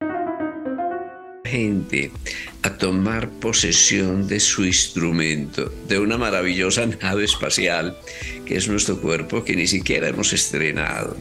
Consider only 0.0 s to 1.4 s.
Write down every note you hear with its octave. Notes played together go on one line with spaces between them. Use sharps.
D#4
F#4
F4
E4
D#4
C4
F4
F#4